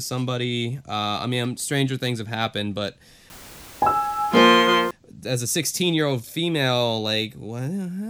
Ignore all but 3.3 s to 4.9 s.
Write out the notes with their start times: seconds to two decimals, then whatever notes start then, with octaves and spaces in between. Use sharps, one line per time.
3.82 G#5 E6
4.33 F3 A#3 A#4 C5 C6